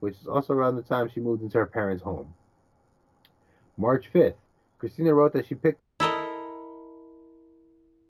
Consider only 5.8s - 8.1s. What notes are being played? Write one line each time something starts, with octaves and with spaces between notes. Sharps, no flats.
E4 A4 A#4 D#5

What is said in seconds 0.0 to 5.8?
which is also around the time she moved into her parents' home. March 5th, Christina wrote that she picked